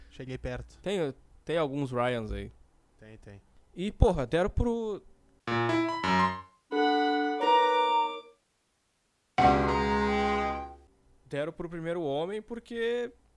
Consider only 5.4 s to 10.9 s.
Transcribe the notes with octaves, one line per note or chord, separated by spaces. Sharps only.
A#2
E4
B5
F#2
C6
D4 A4 F#5 B5
D#4 A#4 B4 C#5 A#5 D6
C#2 G2 B2 F#5
G#3 A#5
G5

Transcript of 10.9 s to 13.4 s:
Deram pro primeiro homem porque